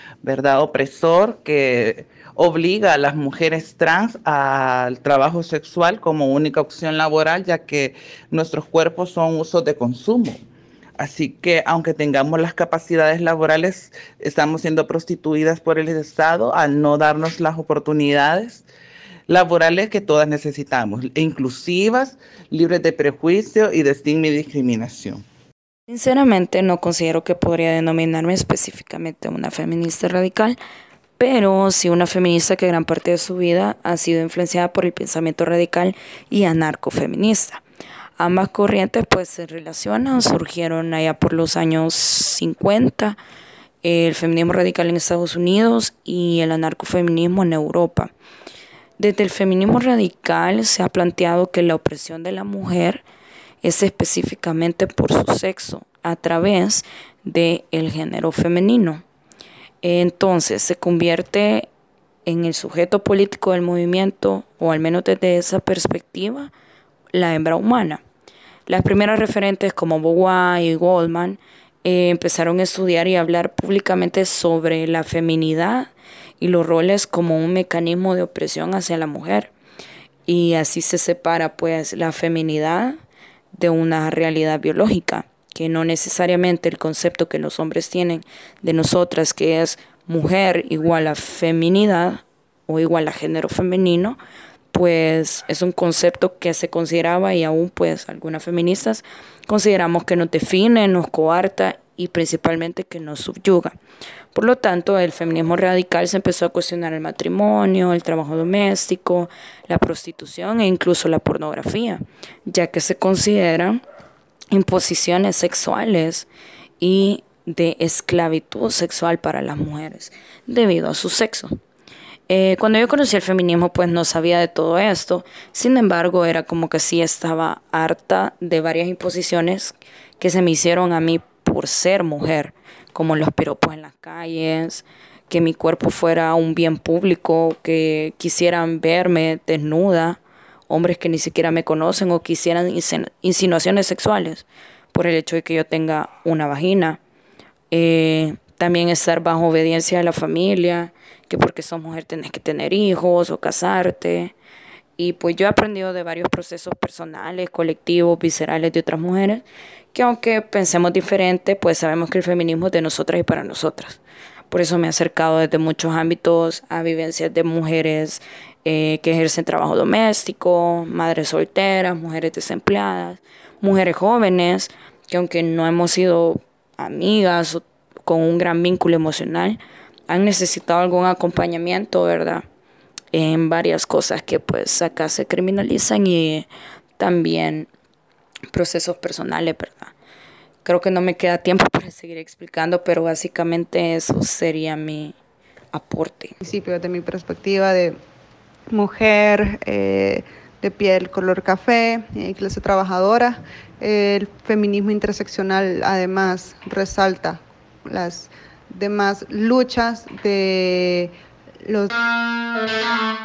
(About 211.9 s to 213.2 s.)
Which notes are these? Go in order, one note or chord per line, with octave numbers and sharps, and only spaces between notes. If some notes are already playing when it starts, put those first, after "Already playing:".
Already playing: A#3
A3
A3
A#3
A3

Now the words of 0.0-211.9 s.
¿verdad?, opresor que obliga a las mujeres trans al trabajo sexual como única opción laboral, ya que nuestros cuerpos son usos de consumo. Así que aunque tengamos las capacidades laborales, estamos siendo prostituidas por el Estado al no darnos las oportunidades laborales que todas necesitamos, inclusivas, libres de prejuicio y de estigma y discriminación. Sinceramente no considero que podría denominarme específicamente una feminista radical, pero sí una feminista que gran parte de su vida ha sido influenciada por el pensamiento radical y anarcofeminista. Ambas corrientes pues se relacionan, surgieron allá por los años 50, el feminismo radical en Estados Unidos y el anarcofeminismo en Europa. Desde el feminismo radical se ha planteado que la opresión de la mujer es específicamente por su sexo a través del el género femenino. Entonces se convierte en el sujeto político del movimiento, o al menos desde esa perspectiva, la hembra humana. Las primeras referentes como Beauvoir y Goldman eh, empezaron a estudiar y hablar públicamente sobre la feminidad y los roles como un mecanismo de opresión hacia la mujer. Y así se separa pues la feminidad de una realidad biológica. Que no necesariamente el concepto que los hombres tienen de nosotras, que es mujer igual a feminidad o igual a género femenino, pues es un concepto que se consideraba y aún pues algunas feministas consideramos que nos define, nos coarta y principalmente que nos subyuga. Por lo tanto, el feminismo radical se empezó a cuestionar el matrimonio, el trabajo doméstico, la prostitución e incluso la pornografía, ya que se consideran imposiciones sexuales y de esclavitud sexual para las mujeres debido a su sexo. Eh, cuando yo conocí el feminismo, pues no sabía de todo esto. Sin embargo, era como que sí estaba harta de varias imposiciones que se me hicieron a mí por ser mujer, como los piropos en las calles, que mi cuerpo fuera un bien público, que quisieran verme desnuda, hombres que ni siquiera me conocen o quisieran insinuaciones sexuales por el hecho de que yo tenga una vagina. Eh, también estar bajo obediencia de la familia, que porque sos mujer tenés que tener hijos o casarte. Y pues yo he aprendido de varios procesos personales, colectivos, viscerales de otras mujeres, que aunque pensemos diferente, pues sabemos que el feminismo es de nosotras y para nosotras. Por eso me he acercado desde muchos ámbitos a vivencias de mujeres eh, que ejercen trabajo doméstico, madres solteras, mujeres desempleadas, mujeres jóvenes, que aunque no hemos sido amigas o con un gran vínculo emocional, han necesitado algún acompañamiento, ¿verdad? En varias cosas que pues acá se criminalizan y también procesos personales, ¿verdad? Creo que no me queda tiempo para seguir explicando, pero básicamente eso sería mi aporte. Principio de mi perspectiva de mujer eh, de piel color café, eh, clase trabajadora, el feminismo interseccional además resalta las demás luchas de los